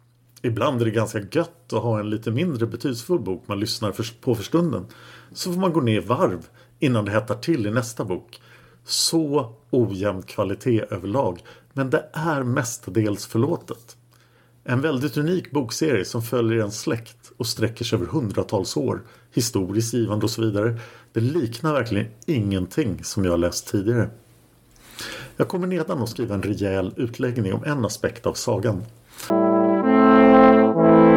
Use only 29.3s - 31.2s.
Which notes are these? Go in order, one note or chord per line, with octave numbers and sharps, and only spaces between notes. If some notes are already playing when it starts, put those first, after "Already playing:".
Already playing: A2 G3 E4
A2 A3 C4
E3 A3 C4 E4